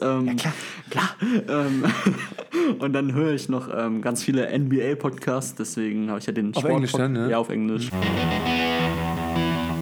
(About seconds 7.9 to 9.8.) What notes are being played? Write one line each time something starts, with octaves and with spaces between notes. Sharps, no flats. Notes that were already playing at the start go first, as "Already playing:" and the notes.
Already playing: F#2
E3 G#3
B3
E2
G#3
E2
B3
E3
E2
E2
E2
E3
E2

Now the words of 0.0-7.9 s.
Ähm, ja, klar. Klar. Ähm, und dann höre ich noch ähm, ganz viele NBA-Podcasts, deswegen habe ich ja den Auf Englisch dann, ne? Ja, auf Englisch, mhm.